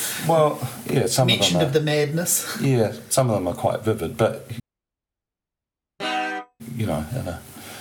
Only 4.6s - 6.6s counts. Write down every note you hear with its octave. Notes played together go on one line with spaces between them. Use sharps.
G3 B3 D#4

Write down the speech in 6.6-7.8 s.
you know, in a